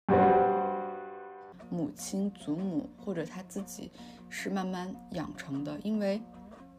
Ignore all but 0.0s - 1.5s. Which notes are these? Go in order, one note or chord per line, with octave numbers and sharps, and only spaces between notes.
G2 G3 F#4 B4 C5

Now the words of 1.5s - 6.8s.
母亲、祖母或者他自己是慢慢养成的，因为。